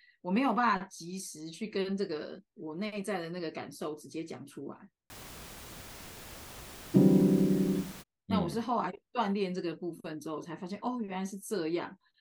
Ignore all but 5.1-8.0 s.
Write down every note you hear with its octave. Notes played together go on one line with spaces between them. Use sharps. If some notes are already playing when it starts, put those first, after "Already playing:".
D3 E3 F#3 G3 C4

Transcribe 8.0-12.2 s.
那我是后来锻炼这个部分之后，才发现哦，原来是这样。